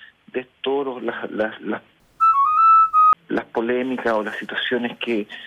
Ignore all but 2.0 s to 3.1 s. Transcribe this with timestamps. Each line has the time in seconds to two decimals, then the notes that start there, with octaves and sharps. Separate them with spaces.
2.21 E6
2.33 C#6
2.45 D#6
2.57 E6
2.93 D#6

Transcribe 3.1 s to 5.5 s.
las polémicas o las situaciones que,